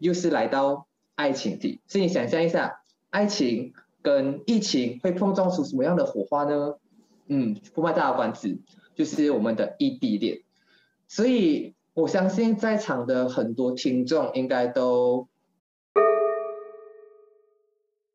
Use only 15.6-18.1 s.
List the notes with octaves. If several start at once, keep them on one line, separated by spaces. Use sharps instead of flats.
G#4 A4 E5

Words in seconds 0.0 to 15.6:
又是来到爱情的。所以你想象一下，爱情。跟疫情会碰撞出什么样的火花呢？嗯，不卖大关子，就是我们的异地恋。所以我相信在场的很多听众应该都